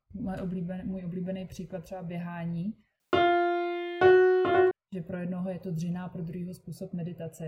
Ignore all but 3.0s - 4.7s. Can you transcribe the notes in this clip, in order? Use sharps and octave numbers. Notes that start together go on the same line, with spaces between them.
F4
F#4
F4
F#4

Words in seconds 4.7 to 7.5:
že pro jednoho je to dřina a pro druhého způsob meditace.